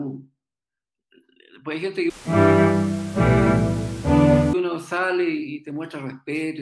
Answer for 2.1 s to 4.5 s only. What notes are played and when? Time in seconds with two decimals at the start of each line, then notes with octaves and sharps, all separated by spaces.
2.30 G2 E3 G3
3.17 B1 A2 E3 G3
4.05 E2 D3 B3 D4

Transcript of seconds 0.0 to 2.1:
U, pues hay gente que